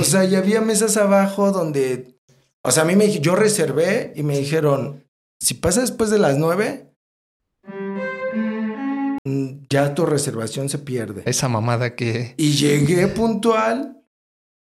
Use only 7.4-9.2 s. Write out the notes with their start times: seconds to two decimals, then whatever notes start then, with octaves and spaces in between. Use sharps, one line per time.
7.65 G3
7.98 C5
8.31 A3
8.76 C#4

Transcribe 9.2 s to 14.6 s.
ya tu reservación se pierde. Esa mamada que... Y llegué puntual